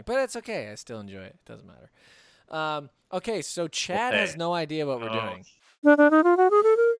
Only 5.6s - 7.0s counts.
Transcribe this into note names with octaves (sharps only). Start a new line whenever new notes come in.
D4
D4
D#4
F4
F#4
G#4
A4
A#4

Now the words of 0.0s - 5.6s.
But it's okay. I still enjoy it. It doesn't matter. Um, okay, so Chad Okay. has no idea what we're Oh, doing.